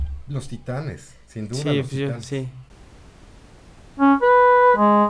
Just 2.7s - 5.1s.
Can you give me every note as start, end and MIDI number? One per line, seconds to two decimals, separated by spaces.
4.00 4.14 61
4.22 4.74 71
4.76 5.05 56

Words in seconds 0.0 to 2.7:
los Titanes, sin duda Sí, los pues yo- sí.